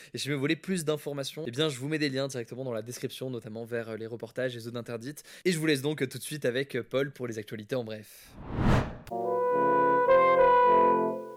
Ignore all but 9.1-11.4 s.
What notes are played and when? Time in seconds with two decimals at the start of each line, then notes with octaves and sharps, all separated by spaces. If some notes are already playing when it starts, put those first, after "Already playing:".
Already playing: A#2 F#3 A#3
9.23 B4
9.51 C#3 F3 A3
10.07 F2 C3 F3 C5
10.35 B4
10.64 C3 F3 A3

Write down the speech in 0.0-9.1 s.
Et si vous voulez plus d'informations, eh bien, je vous mets des liens directement dans la description, notamment vers les reportages et zones interdites. Et je vous laisse donc tout de suite avec Paul pour les actualités en bref.